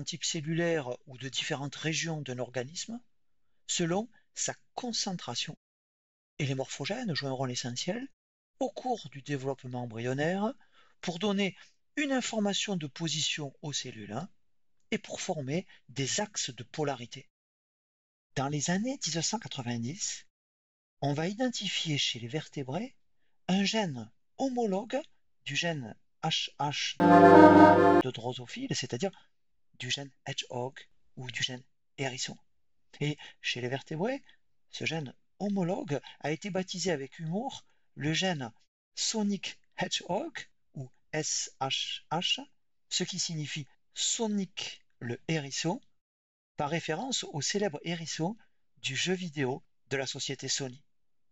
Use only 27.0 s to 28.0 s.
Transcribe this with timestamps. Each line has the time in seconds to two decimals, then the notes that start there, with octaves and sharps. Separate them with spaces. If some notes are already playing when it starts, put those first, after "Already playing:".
Already playing: G2 F3
27.10 F4
27.22 F4
27.32 D#4
27.53 D#4
27.76 F4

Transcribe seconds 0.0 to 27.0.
types cellulaires ou de différentes régions d'un organisme selon sa concentration. Et les morphogènes jouent un rôle essentiel au cours du développement embryonnaire pour donner une information de position aux cellules hein, et pour former des axes de polarité. Dans les années 1990, on va identifier chez les vertébrés un gène homologue du gène HH